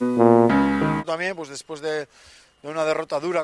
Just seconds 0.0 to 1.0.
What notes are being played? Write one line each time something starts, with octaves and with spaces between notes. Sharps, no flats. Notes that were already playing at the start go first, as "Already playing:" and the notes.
Already playing: B2 B3
A#2
C#2 C#3
D#3